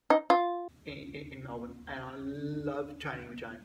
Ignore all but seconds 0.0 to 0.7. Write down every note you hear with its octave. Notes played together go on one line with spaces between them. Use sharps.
D#4
F4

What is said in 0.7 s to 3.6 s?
in, in, in Melbourne, and I love training with Jane.